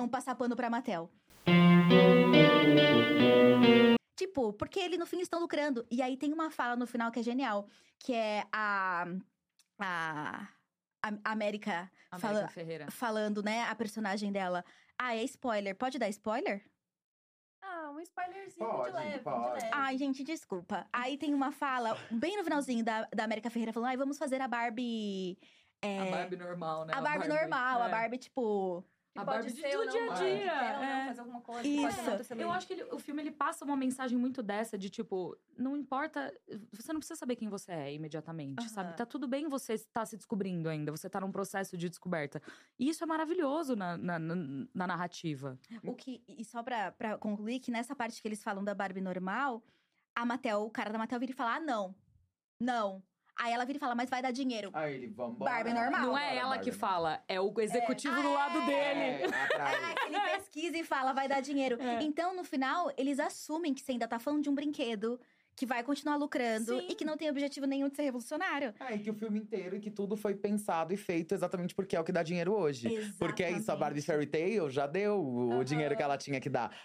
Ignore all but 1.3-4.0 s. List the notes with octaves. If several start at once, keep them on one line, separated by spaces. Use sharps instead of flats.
F3
F#3 B3
D#3 D4
D3
D4
A#2
B2 B3
A#3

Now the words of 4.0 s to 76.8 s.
Tipo, porque eles no fim estão lucrando. E aí tem uma fala no final que é genial, que é a. A. a América, América fala- Ferreira. falando, né, a personagem dela. Ah, é spoiler. Pode dar spoiler? Ah, um spoilerzinho Pode, de leve, pode. de leve. Ai, gente, desculpa. Aí tem uma fala, bem no finalzinho da, da América Ferreira, falando: ai, vamos fazer a Barbie. é, A Barbie normal, né? a Barbie normal, a é. Barbie, tipo. Que A pode Barbie ser do dia a dia, é. fazer alguma coisa, pode Isso. Eu acho que ele- o filme ele passa uma mensagem muito dessa de tipo, não importa, você não precisa saber quem você é imediatamente, sabe? Tá tudo bem você estar se descobrindo ainda, você tá num processo de descoberta. E isso é maravilhoso na, na, na- na narrativa. O que. E só pra, pra concluir, que nessa parte que eles falam da Barbie normal, a Mattel, o cara da Mattel vira e fala: ah, não. Não. Aí ela vira e fala, mas vai dar dinheiro. Aí ele, vamos Barbie normal. Não é ela que fala, é o executivo do lado dele. É, atrás. É, que ele pesquisa e fala, vai dar dinheiro. É. Então, no final, eles assumem que você ainda tá falando de um brinquedo que vai continuar lucrando Sim. e que não tem objetivo nenhum de ser revolucionário. É, e que o filme inteiro e que tudo foi pensado e feito exatamente porque é o que dá dinheiro hoje. Porque é isso, a Barbie Fairy Tale já deu o Aham. dinheiro que ela tinha que dar.